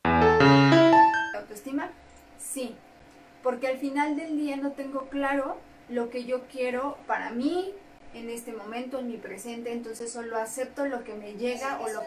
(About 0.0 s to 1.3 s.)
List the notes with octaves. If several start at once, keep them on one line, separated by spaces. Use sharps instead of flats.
E2
A4
C#3
E4
A5
G6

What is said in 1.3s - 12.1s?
autoestima. Sí, porque al final del día no tengo claro lo que yo quiero para mí en este momento, en mi presente, entonces solo acepto lo que me llega o lo